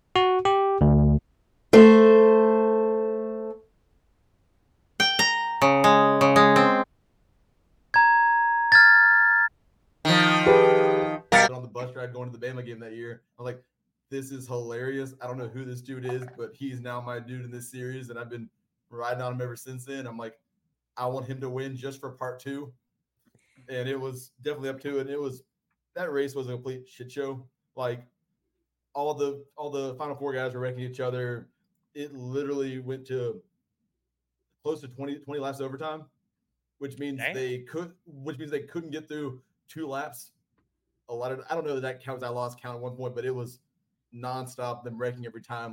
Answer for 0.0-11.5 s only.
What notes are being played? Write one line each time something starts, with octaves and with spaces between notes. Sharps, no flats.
F#4
G4
D2
A3 C5
G5
A#5
C#3
G#3
C#3
G#3
C4
A#5 G#6
F6 G#6 A6
D#3 F3
G4 G#4 B4
B2 G3 A#4 F5 A6 C#7